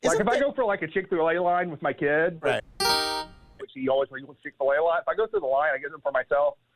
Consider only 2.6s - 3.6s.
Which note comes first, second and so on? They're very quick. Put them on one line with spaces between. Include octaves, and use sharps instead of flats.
G4 A#4 D#4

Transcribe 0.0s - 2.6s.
Like Isn't if I go for like a Chick Fil A line with my kid, Right.